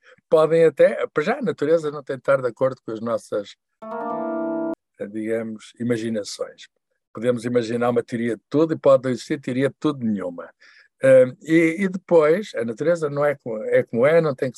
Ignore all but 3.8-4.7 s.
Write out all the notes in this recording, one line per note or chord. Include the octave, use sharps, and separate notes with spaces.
A3
A#3
D4
E3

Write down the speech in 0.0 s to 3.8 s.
podem até, para já a natureza não tem de estar de acordo com as nossas,